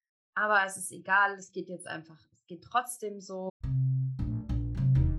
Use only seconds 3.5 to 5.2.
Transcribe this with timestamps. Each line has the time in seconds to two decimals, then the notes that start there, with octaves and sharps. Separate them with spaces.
3.63 C3
4.19 A#1 A2
4.49 A#1
4.75 C3 F#3
4.95 E1 D#2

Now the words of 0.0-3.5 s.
Aber es ist egal, es geht jetzt einfach, es geht trotzdem so.